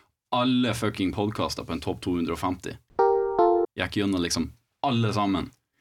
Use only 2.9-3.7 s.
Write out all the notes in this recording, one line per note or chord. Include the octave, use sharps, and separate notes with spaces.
G4 A#4
F4 A4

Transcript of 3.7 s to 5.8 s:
Gikk gjennom liksom alle sammen.